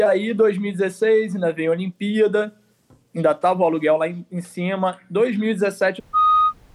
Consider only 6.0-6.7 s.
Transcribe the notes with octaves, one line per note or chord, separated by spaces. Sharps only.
D#6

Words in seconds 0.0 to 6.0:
aí, 2016, ainda veio a Olimpíada, ainda estava o aluguel lá em, em cima. 2017,